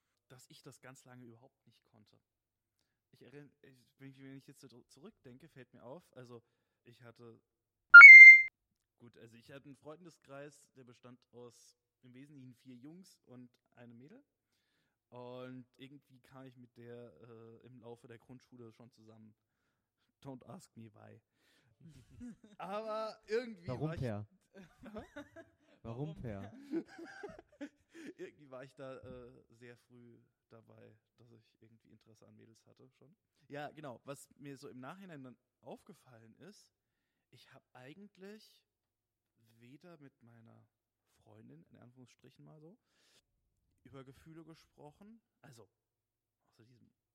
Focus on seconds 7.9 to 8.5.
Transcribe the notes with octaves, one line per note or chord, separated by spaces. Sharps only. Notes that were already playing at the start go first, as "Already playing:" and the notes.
F6
C#7
C7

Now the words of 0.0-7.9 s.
dass ich das ganz lange überhaupt nicht konnte. Ich erinnere, wenn, ich, wenn ich jetzt zurückdenke, fällt mir auf, also ich hatte,